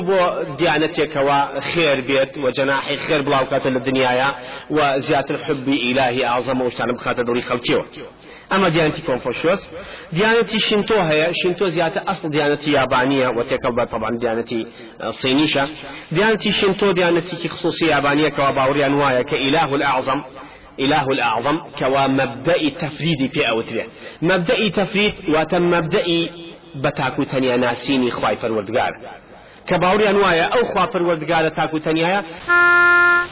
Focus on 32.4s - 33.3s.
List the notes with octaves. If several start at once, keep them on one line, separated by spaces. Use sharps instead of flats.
F4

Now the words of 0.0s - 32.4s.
بۆ دیانەتێکەوە خێر بێت و جەناحی خێر بڵاوکاتە لە دنیاە و زیاتر حبی ئیلاهی ئازەمە و شتانە بخاتە دڵی خەڵکیەوە. ئەمە دیانەتی کۆنفۆشیۆس دیانەتی شینتۆ هەیە شینتۆ زیاتر ئەسڵ دیانەتی یابانیە و تێکەڵ طبعا دیانەتی سینیشە. دیانەتی شینتۆ دیانەتێکی خصوصی یابانیەکەوە باوریان وایە کە ئیلاه الأعظم إله الأعظم كوا مبدأ تفريد في أوتره مبدأ تفريد وتم مبدأ بتاكو تنيا ناسيني خواي فرودگار كباوريان وايا أو خوا فرودگار تاكو تنيا